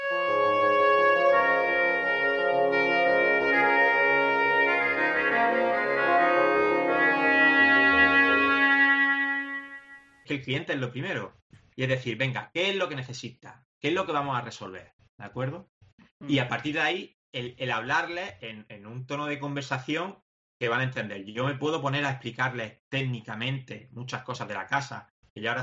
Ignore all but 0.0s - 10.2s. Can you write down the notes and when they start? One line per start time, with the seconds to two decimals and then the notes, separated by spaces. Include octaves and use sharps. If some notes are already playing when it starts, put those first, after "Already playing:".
Already playing: C#5
0.10 F3
0.28 G#2
0.45 G#2
0.61 G#2
0.80 G#2
0.96 F3
1.15 F3
1.23 C#5
1.31 C#2 A#4
1.50 F3
1.66 F3
1.83 C#2
2.02 C#3
2.19 C#3
2.36 F3
2.53 C#3
2.70 F3 A#4
2.88 F3
3.05 C#2 A#4
3.22 C#3
3.39 C#2 A#4
3.51 G#4
3.58 C#2 A#4
3.75 C#3
3.93 C#3
4.09 C#2
4.26 C#2
4.44 C#2
4.62 C#3 F4
4.79 C#2 G#4
4.96 F3 D#4
5.14 C#2 C#4
5.31 C#2 A#3
5.48 F3 A#3
5.65 C#2
5.72 G#3
5.84 C#3
5.95 C#4
6.01 F3
6.07 F4
6.17 F3 D#4
6.35 C#3
6.53 C#2
6.70 F3
6.87 D#3 C#4
7.05 D#3
7.23 D#2
7.40 D#3
7.58 D#2
7.75 D#2
7.92 D#2
8.09 D#2
8.27 G#2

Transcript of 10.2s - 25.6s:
que el cliente es lo primero. Y es decir, venga, ¿qué es lo que necesita? ¿Qué es lo que vamos a resolver? ¿De acuerdo? Mm. Y a partir de ahí, el, hablarle en, un tono de conversación que van a entender. Yo me puedo poner a explicarles técnicamente muchas cosas de la casa, que ya ahora